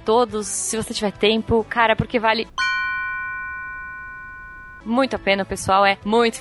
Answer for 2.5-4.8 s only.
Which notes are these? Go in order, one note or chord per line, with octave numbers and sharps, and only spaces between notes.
C6 F#6 A#6 D7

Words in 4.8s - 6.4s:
muito a pena. O pessoal é muito